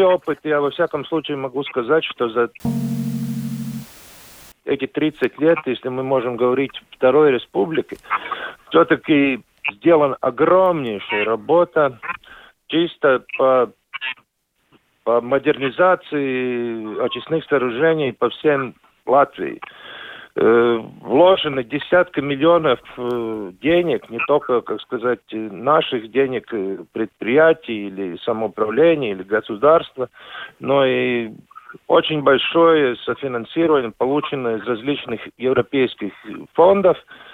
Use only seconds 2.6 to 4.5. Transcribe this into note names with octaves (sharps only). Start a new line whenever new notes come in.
C#3 F#3 A3 A#3